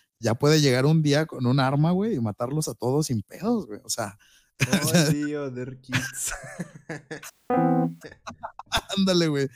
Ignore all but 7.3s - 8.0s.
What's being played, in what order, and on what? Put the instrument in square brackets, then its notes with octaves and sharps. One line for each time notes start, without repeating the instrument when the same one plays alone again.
[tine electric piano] B3
C4
E3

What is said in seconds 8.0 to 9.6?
Ándale, güey.